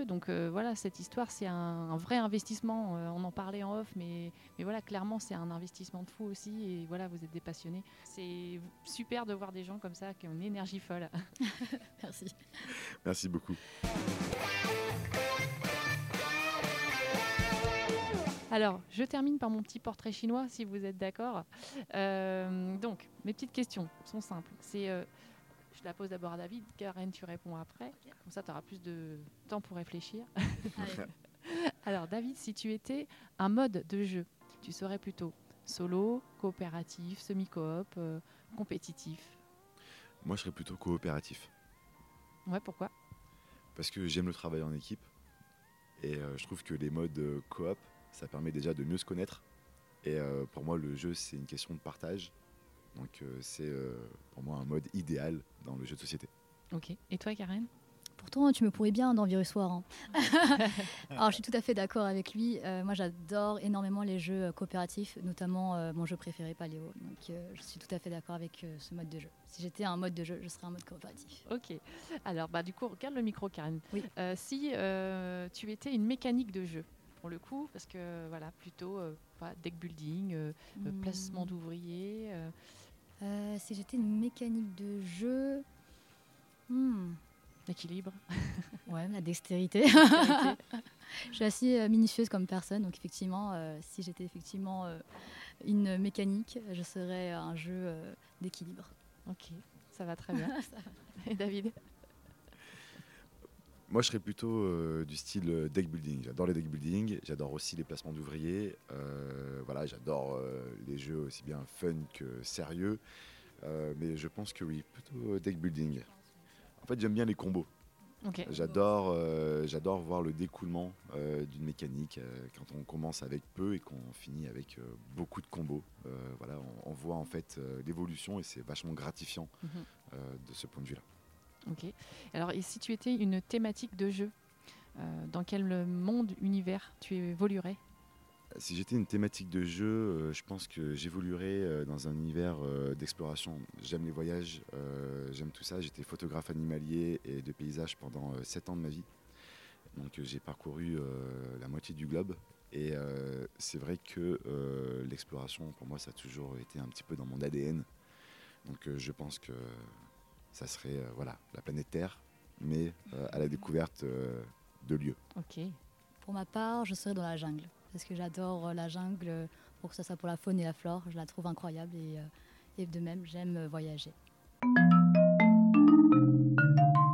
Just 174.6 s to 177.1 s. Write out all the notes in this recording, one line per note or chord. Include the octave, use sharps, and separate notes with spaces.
B3
F3
E6
D#5
A3
D4
D#4
C3
D3
F5
C6